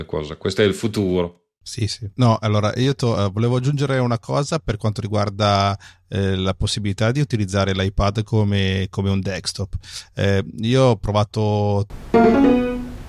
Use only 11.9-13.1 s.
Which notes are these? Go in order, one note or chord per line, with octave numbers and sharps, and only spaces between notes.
A#3
A3
C#4
B3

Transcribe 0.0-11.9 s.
cosa, questo è il futuro. Sì, sì. No, allora io to, uh, volevo aggiungere una cosa per quanto riguarda eh, la possibilità di utilizzare l'iPad come, come un desktop. Eh, io ho provato